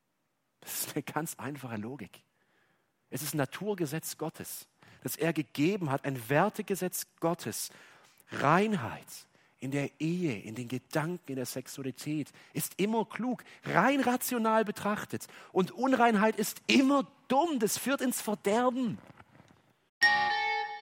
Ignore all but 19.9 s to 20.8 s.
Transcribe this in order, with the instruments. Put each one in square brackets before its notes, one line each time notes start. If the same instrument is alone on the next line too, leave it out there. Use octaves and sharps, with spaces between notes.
[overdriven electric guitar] F#4 D5 [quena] G#5 [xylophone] A#6
[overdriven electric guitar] A4